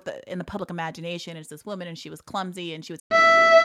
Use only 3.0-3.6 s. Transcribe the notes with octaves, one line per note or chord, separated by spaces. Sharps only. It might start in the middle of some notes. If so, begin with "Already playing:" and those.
E5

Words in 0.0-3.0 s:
the in the public imagination is this woman, and she was clumsy and she was